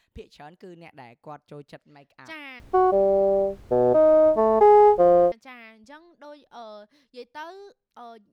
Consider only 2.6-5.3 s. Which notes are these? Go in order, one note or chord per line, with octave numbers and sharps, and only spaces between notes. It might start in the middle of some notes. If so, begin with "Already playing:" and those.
F#4
G3
B2
D#4
A3
G#4
F3